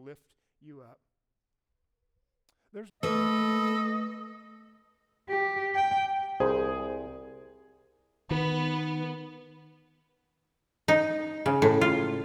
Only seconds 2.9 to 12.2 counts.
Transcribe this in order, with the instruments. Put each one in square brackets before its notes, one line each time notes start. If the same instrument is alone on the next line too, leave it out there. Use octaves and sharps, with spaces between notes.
[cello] A3 [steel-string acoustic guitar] A#3 B4 [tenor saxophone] A4 [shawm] D#5
[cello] G4
G5
[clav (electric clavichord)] C2 [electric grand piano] G#4 [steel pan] C5
[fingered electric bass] D#3 [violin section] B3
[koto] D#4
C#3
A2
F4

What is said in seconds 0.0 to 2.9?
lift you up. There's